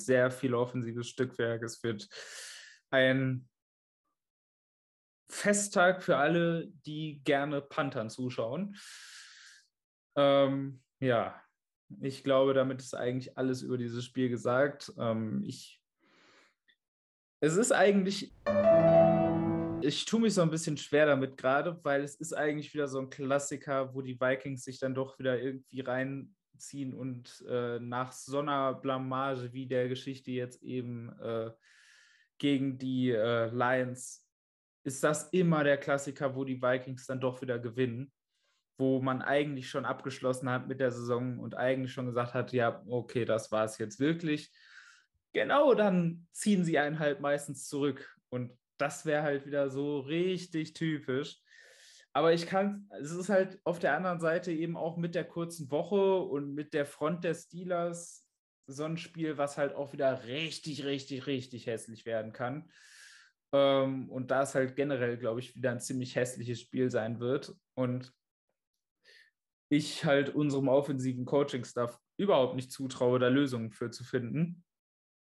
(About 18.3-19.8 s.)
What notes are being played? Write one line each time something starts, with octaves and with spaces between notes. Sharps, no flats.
G#2 D5
E5
E3
E5
F#5
G#2 E5
E3
A2